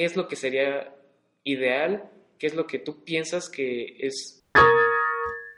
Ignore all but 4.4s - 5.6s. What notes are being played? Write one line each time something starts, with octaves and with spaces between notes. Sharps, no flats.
A#4 C#6 D#6 G#6 A6